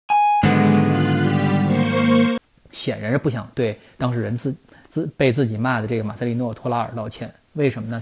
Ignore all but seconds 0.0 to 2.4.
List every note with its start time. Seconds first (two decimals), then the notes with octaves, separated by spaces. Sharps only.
0.10 G#5
0.43 G#2 D3 D#3 F#3 G#3 B3
0.86 F4 F#6
1.17 G3 G4
1.64 A#3 C5 C#6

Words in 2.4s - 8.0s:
显然是不想对当事人自自被自己骂的这个马塞利诺托拉尔道歉。为什么呢？